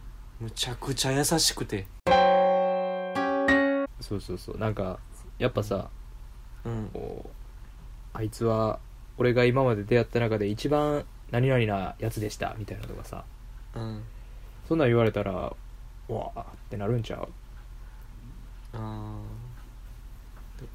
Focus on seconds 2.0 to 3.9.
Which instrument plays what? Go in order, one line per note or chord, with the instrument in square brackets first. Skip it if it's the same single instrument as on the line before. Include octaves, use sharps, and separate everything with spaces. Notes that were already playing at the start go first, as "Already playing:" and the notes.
[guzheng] F#3 [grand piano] C5 G5
[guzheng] C#4 G4
[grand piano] C#4 A#6 [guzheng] F#5